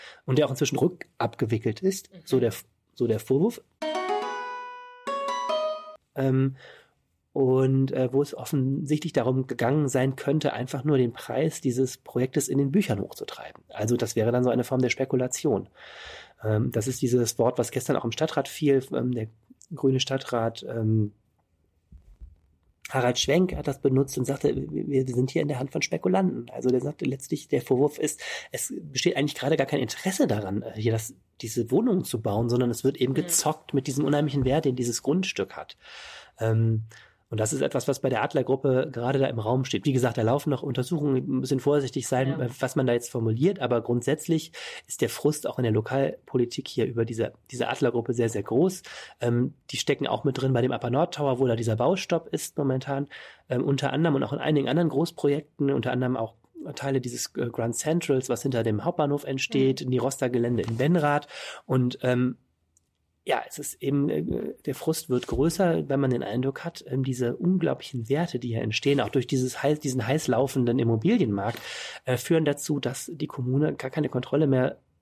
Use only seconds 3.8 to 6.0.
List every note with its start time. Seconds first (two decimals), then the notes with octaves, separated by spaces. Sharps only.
3.82 D#4
3.95 F#4
4.09 G#4
4.22 B4
5.07 C#5
5.28 B5
5.49 D#5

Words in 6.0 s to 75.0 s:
Ähm, und äh, wo es offensichtlich darum gegangen sein könnte, einfach nur den Preis dieses Projektes in den Büchern hochzutreiben. Also das wäre dann so eine Form der Spekulation. Ähm, das ist dieses Wort, was gestern auch im Stadtrat fiel. Ähm, der grüne Stadtrat ähm, Harald Schwenk hat das benutzt und sagte, wir sind hier in der Hand von Spekulanten. Also der sagte letztlich, der Vorwurf ist, es besteht eigentlich gerade gar kein Interesse daran, äh, hier das diese Wohnungen zu bauen, sondern es wird eben mhm. gezockt mit diesem unheimlichen Wert, den dieses Grundstück hat. Ähm, Und das ist etwas, was bei der Adlergruppe gerade da im Raum steht. Wie gesagt, da laufen noch Untersuchungen, bisschen vorsichtig sein, ja. was man da jetzt formuliert, aber grundsätzlich ist der Frust auch in der Lokalpolitik hier über diese, diese Adlergruppe sehr, sehr groß. Ähm, die stecken auch mit drin bei dem Upper Nord Tower, wo da dieser Baustopp ist momentan, ähm, unter anderem und auch in einigen anderen Großprojekten, unter anderem auch Teile dieses äh, Grand Centrals, was hinter dem Hauptbahnhof entsteht, mhm. Nirosta-Gelände in Benrath und ähm, ja, es ist eben, äh, der Frust wird größer, wenn man den Eindruck hat, ähm, diese unglaublichen Werte, die hier entstehen, auch durch dieses heiß, diesen heiß laufenden Immobilienmarkt, äh, führen dazu, dass die Kommune gar keine Kontrolle mehr